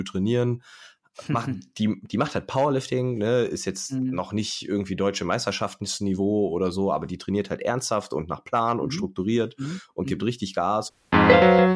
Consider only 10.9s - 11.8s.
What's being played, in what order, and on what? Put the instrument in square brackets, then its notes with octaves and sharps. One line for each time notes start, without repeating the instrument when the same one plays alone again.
[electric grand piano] F2 G#2
[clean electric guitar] B4 C5 F5
[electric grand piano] F#3
F#3